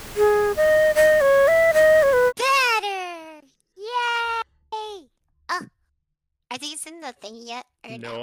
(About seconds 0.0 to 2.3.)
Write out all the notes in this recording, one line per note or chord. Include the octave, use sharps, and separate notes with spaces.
G#4
D#5
D#5
C#5
E5
D#5
C#5
B4